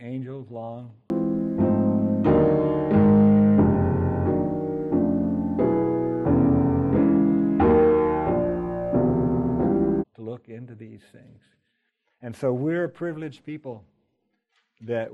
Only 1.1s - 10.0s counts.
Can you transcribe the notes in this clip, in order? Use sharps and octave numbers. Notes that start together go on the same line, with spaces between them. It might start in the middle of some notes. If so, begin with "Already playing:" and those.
Already playing: E3 G#3 C4 F4
G#2 F3 A3 C4 D#4
D#2 D3 F#3 A#3 D#4
G#2 D#3 G#3
F#1 F2 C3
D#3 F#3 A#3 D4
F2 C#3 F3 A3 D4
B2 F#3 B3 E4 G#4
F1 E2 C#3
C#3 E3 G#3
D#2 D#3 F#3 A#3
A#1 A#2 F3
E1 D2 C3 F3
C#2 C#3 E3 G3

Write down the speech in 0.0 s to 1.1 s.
angels long